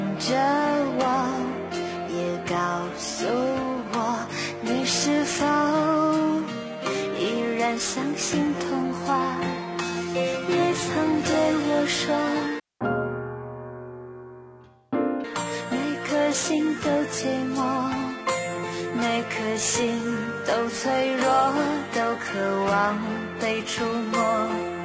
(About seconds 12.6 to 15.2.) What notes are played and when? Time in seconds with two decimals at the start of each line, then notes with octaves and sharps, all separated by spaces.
12.81 D#2 B2 G#3 F5 F6
14.93 C4 D4 F4 A4 A#4